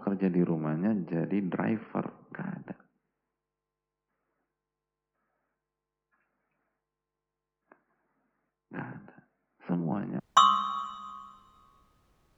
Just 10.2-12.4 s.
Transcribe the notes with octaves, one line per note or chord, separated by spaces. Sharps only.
C6 C#6 D#6 E6